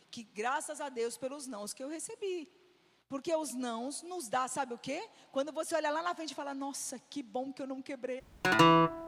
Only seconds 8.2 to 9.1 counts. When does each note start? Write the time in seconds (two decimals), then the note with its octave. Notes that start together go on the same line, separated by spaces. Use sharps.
8.45 F#3
8.52 A2
8.59 E3